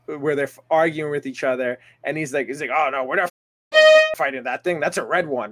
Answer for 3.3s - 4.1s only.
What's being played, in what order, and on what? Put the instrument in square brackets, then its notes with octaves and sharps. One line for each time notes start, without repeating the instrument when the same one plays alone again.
[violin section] D#5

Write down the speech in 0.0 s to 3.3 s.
where they're arguing with each other, and he's like, he's like, oh no, we're not